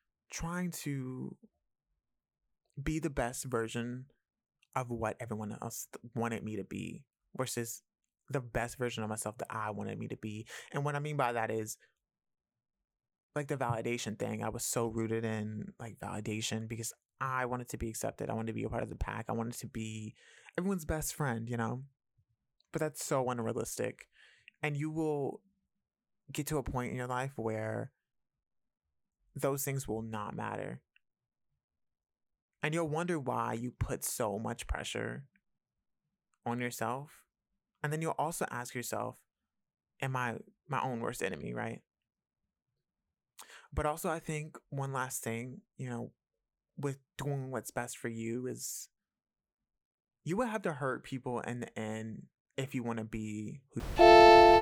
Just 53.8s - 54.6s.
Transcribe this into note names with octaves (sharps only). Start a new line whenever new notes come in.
F4 A4 E5 F5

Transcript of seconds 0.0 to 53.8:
trying to be the best version of what everyone else wanted me to be versus the best version of myself that I wanted me to be. And what I mean by that is like the validation thing. I was so rooted in like validation because I wanted to be accepted. I wanted to be a part of the pack. I wanted to be everyone's best friend, you know? But that's so unrealistic and you will get to a point in your life where those things will not matter. And you'll wonder why you put so much pressure on yourself. And then you'll also ask yourself, am I my own worst enemy, right? But also, I think one last thing, you know, with doing what's best for you is you will have to hurt people in the end if you want to be who